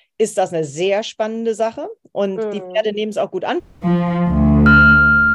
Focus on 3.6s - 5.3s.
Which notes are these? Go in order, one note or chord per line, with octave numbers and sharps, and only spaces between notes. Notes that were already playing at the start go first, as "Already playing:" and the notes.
F3
D2
F6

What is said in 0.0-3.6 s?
ist das eine sehr spannende Sache. Und mhm. die Pferde nehmen es auch gut an.